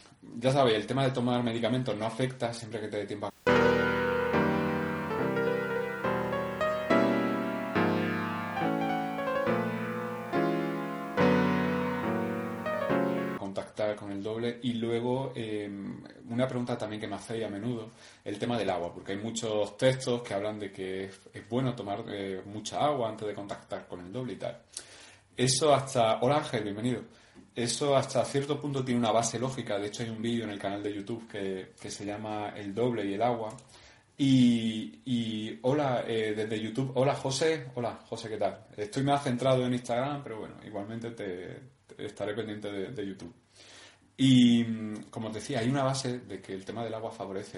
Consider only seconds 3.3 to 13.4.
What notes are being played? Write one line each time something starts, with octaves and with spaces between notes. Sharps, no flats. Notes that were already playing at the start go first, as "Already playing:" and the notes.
E2 B2 G3 B4
A#4
B4
F#2 D#3 G3 A#3
A4
C3 E3 G3 A#4
A#4
B4
A#4
B4
E2 B2 G3 C5
C#5
D#5
B2 G3 A#3 C#4 E4 E5
G#2 F3 A#3
G5
E3 A3 C#4 F#5
G5
F#5
C#5
C5
C#5
A#2 F3 A3 B4
E3 G#3 C#4 F4
F#2 D3 F#3 B3 B4
A2 F#3 A#3
D#5
D5
C#5
C#3 F#3 A3 C#4 F4 C5
C#5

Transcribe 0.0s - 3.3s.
ya sabéis, el tema de tomar medicamentos no afecta siempre que te dé tiempo a